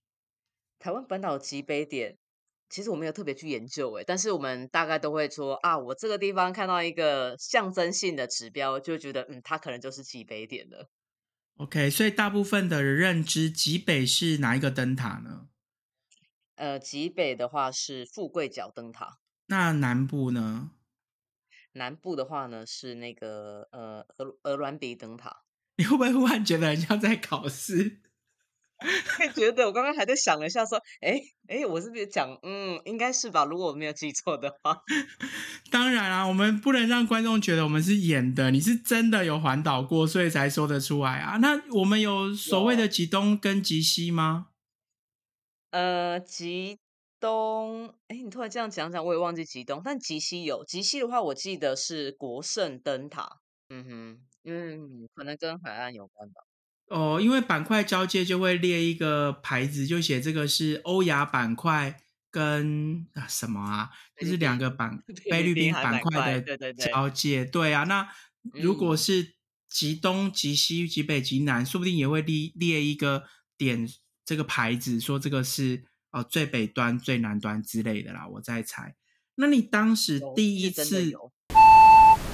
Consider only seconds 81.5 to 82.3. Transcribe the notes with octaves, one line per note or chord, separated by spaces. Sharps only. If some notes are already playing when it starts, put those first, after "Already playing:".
A5